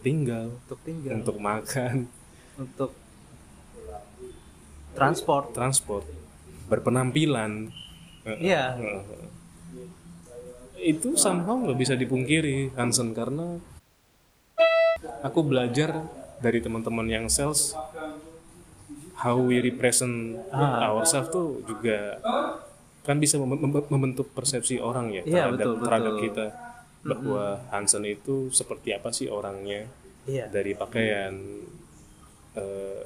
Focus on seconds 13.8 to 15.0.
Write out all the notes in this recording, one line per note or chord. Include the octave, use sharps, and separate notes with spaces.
E5